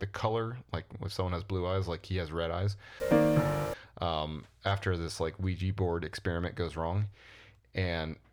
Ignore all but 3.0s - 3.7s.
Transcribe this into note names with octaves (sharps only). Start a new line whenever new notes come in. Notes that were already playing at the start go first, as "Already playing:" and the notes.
Already playing: A#4 C5 D5
D#3 A#3 D5
G1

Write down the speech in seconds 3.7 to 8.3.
Um, after this like Ouija board experiment goes wrong, and